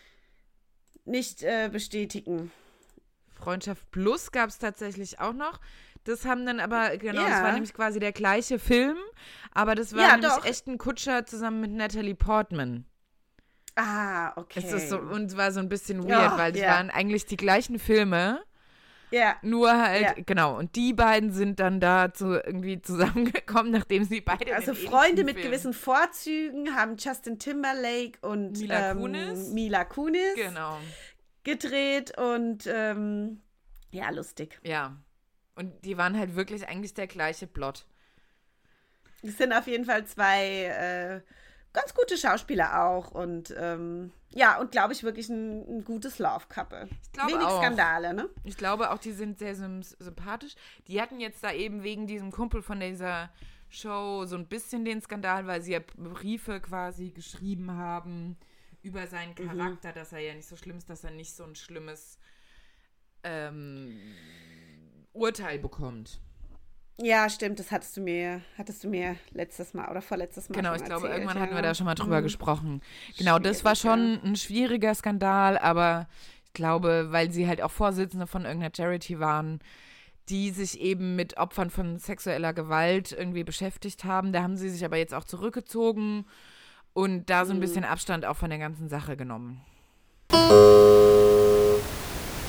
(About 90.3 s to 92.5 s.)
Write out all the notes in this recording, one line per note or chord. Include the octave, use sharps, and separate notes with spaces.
E4
G#2